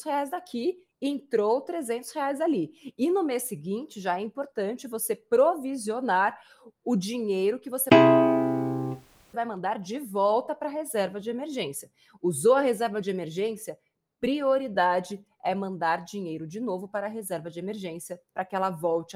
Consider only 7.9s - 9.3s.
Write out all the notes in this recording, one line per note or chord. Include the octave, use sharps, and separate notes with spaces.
C3 E4 G#4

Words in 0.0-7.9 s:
reais daqui entrou 300 reais ali. E no mês seguinte já é importante você provisionar o dinheiro que você